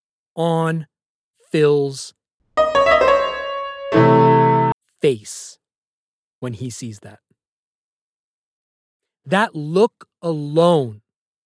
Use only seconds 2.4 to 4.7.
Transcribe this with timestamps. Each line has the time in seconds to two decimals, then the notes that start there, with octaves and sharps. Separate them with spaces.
2.57 D#5
2.75 C#5
2.86 E5
2.91 D#5
3.01 C5
3.08 C#5
3.92 C3 E3 A3